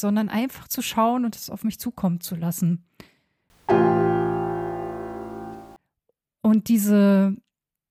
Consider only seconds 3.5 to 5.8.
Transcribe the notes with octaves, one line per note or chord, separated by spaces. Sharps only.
A1 F4 G4 G#5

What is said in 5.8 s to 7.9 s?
Und diese